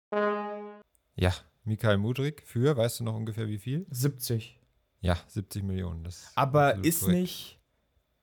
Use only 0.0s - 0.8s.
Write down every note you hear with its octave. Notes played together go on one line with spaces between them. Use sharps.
G#3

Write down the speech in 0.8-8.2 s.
Ja. Mikael Mudrik für, weißt du noch ungefähr wie viel? 70. Ja, 70 Millionen. Das Aber ist korrekt. nicht.